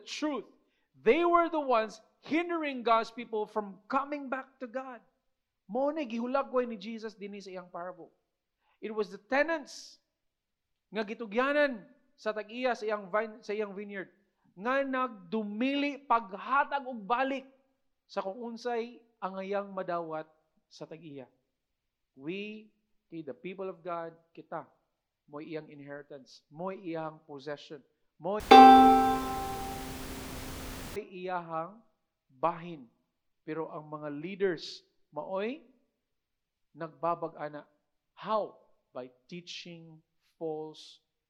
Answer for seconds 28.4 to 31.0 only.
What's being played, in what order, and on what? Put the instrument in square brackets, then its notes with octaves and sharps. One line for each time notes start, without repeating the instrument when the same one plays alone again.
[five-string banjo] C4 G4 A4